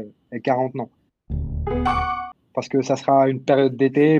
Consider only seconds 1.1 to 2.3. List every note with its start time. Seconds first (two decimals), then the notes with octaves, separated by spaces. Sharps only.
1.30 D#1 D2
1.67 B3 G#4
1.85 F#5 C#6 D6